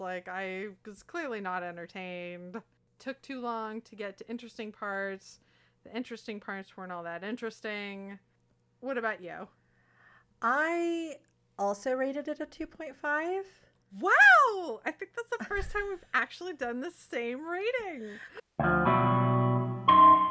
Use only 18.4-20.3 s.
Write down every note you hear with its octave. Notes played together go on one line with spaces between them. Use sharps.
D2 F3
B2 F#3 G3 E4
F#2 D#4 C6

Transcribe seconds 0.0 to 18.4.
Like I was clearly not entertained. Took too long to get to interesting parts. The interesting parts weren't all that interesting. What about you? I also rated it a 2.5. Wow! I think that's the first time we've actually done the same rating.